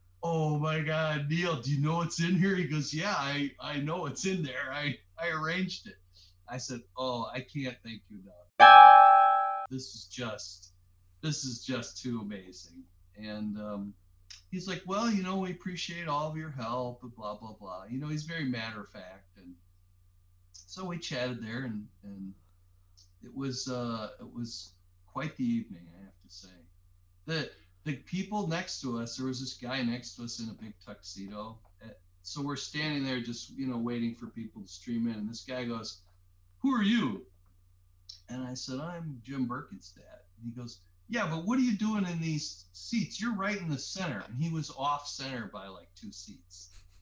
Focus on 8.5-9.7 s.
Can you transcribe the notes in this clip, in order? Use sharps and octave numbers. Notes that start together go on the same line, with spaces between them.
D5 G5 G#5 E6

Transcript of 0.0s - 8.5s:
oh my God, Neil, do you know what's in here? He goes, yeah, I I know what's in there. I I arranged it. I said, oh, I can't thank you enough.